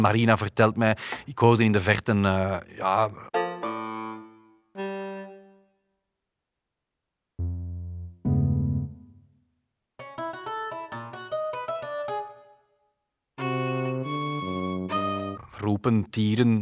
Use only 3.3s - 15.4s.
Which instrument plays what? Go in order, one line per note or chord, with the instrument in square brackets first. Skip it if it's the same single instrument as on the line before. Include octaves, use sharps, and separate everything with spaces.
[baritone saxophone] F3 [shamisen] A#3 A4 F5
[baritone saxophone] A2 [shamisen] D5
[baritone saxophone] G3
[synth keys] F2
E2 G2 C#3 G#3 A3 B3
[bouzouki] C#4
E4
F#4
A4
E4
A#2
F#4
D#5
B4
E5
D4
G#4
[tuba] C3 [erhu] F#4
[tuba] D3 [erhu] C#6
[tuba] F#2
[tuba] G2 [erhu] D#5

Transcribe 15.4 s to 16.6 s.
roepen, tieren.